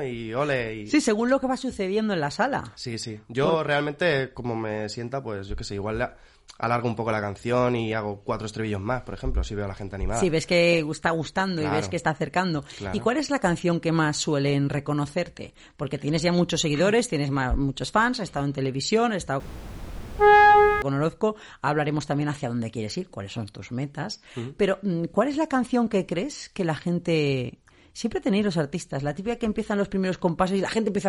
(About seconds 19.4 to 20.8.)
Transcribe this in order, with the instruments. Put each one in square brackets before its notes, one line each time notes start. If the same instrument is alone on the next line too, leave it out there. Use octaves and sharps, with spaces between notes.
[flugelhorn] G#4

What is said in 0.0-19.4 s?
Y ole, y... Sí, según lo que va sucediendo en la sala. Sí, sí. Yo realmente, como me sienta, pues yo qué sé, igual la- alargo un poco la canción y hago cuatro estribillos más, por ejemplo, si veo a la gente animada. Si ves que está gustando y Claro. ves que está acercando. Claro. ¿Y cuál es la canción que más suelen reconocerte? Porque tienes ya muchos seguidores, tienes ma- muchos fans, has estado en televisión, has estado